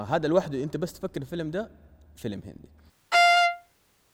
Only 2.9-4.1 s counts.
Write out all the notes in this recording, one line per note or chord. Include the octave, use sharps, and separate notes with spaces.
F5